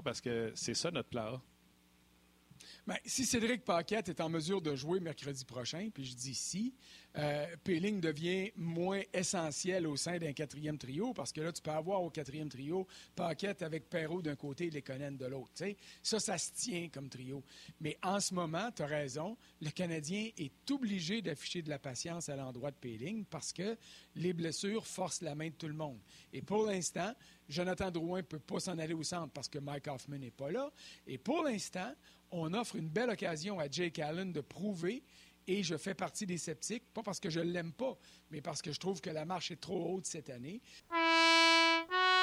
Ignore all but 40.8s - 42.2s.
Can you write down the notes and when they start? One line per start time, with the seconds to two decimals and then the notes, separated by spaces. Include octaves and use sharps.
40.93 E4
41.91 F#4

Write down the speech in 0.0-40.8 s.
parce que c'est ça notre plan. Ben, si Cédric Paquette est en mesure de jouer mercredi prochain, puis je dis si, euh, Péling devient moins essentiel au sein d'un quatrième trio, parce que là, tu peux avoir au quatrième trio Paquette avec Perrault d'un côté et Lekonen de l'autre. Ça, ça se tient comme trio. Mais en ce moment, tu as raison, le Canadien est obligé d'afficher de la patience à l'endroit de Péling parce que les blessures forcent la main de tout le monde. Et pour l'instant, Jonathan Drouin ne peut pas s'en aller au centre parce que Mike Hoffman n'est pas là. Et pour l'instant, on offre une belle occasion à Jake Allen de prouver et je fais partie des sceptiques, pas parce que je ne l'aime pas, mais parce que je trouve que la marche est trop haute cette année.